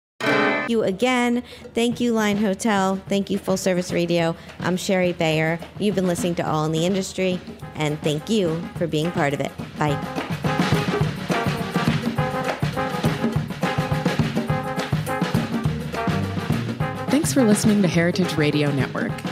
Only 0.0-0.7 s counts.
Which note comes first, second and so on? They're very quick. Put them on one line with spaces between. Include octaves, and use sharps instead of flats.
B2 A3 D4 C4 G#3